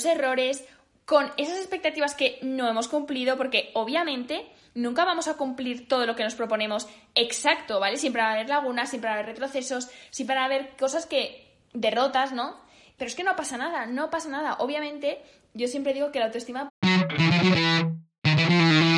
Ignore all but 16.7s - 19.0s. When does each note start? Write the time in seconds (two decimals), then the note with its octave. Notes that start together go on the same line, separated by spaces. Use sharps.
16.84 F#3
17.20 E3
17.31 F3
17.43 F#3
17.55 E3
18.25 D#3
18.37 E3
18.49 F3
18.59 E3
18.70 D#3
18.81 E3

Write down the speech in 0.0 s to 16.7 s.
errores, con esas expectativas que no hemos cumplido, porque obviamente nunca vamos a cumplir todo lo que nos proponemos exacto, ¿vale? Siempre va a haber lagunas, siempre va a haber retrocesos, siempre va a haber cosas que derrotas, ¿no? Pero es que no pasa nada, no pasa nada. Obviamente, yo siempre digo que la autoestima